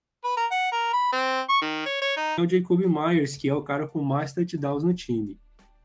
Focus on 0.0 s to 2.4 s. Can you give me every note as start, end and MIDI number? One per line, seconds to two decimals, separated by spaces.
0.24 0.32 71
0.37 0.46 70
0.51 0.71 78
0.72 0.91 70
0.93 1.11 83
1.12 1.41 60
1.49 1.58 85
1.62 1.83 51
1.86 2.00 73
2.02 2.17 73
2.17 2.35 63